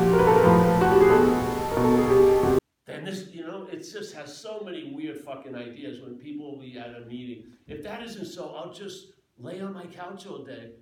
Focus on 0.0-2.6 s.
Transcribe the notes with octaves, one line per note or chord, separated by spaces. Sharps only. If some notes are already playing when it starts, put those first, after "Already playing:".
Already playing: A#2 F3 F#4 G4
A#4
B4
A4
A#4
A2 F3 B4
F#4
G4
G#4
B2 A4
A#4
B2
A4
G#4
G4
C3 F#4